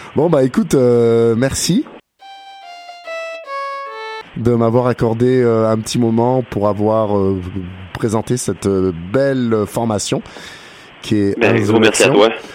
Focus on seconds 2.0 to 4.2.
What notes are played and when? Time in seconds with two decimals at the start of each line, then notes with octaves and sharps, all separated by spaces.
2.22 G5
2.63 F5
3.06 E5
3.47 C#5
3.89 A4